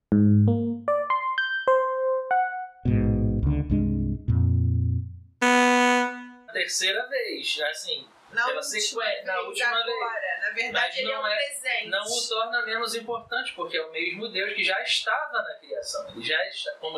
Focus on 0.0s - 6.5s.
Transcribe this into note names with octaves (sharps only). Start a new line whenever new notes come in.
G#2
A#3
D5
C6
G6
C5
F#5
A1 G#2 B2
C#2 D3
C2 G2 G#3 D4
F2 A#2
B3